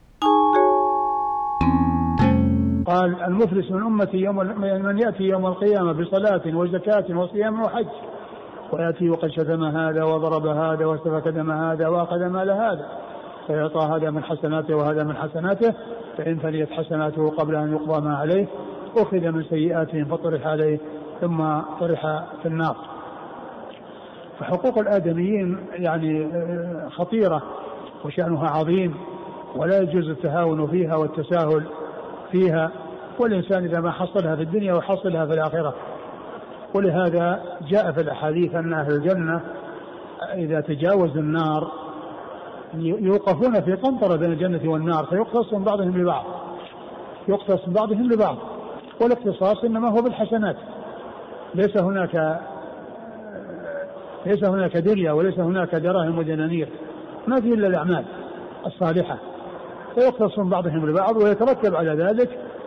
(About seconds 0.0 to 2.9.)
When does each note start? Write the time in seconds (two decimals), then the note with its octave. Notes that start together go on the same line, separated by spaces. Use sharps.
0.22 D#4 G#4 G#5 A5 C#6
0.53 F#4 G#4 C#5
1.61 E2 C4 C#4
2.19 F2 C3 G3 A3 C#4 C5